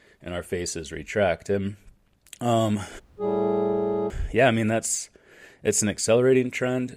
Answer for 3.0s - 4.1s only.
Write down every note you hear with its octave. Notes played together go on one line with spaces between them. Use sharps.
A2 G3 G#4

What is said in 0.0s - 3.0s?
and our faces retract. And um,